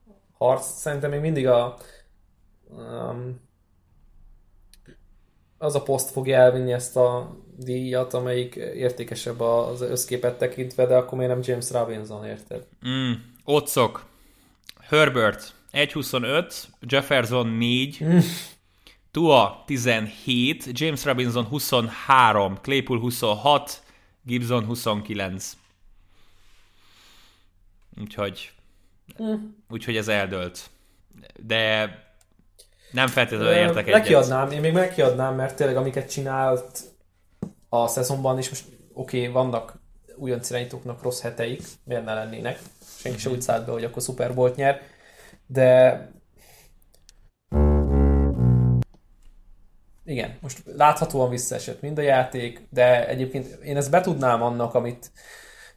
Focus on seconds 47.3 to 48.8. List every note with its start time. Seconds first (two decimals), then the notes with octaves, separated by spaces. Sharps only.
47.53 D2
47.89 C#2
48.36 B1